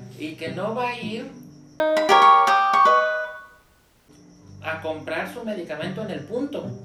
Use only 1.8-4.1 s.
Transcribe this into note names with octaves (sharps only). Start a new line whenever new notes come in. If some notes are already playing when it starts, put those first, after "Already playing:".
Already playing: D#4
B5
G4 A#4 C#5
C#6
G4 D#6
C#6
B4 D#5